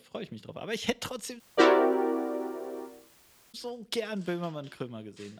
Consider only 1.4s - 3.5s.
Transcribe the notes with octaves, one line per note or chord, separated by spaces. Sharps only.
C4 E4 F#4 G4 A#4 D5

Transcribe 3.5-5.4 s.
so gern Böhmermann Krömer gesehen.